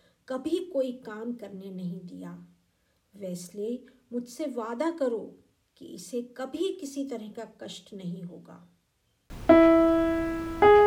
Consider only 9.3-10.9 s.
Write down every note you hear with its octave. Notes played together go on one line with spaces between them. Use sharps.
E4
G#4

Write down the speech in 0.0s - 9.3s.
कभी कोई काम करने नहीं दिया। वेस्ले, मुझसे वादा करो कि इसे कभी किसी तरह का कष्ट नहीं होगा।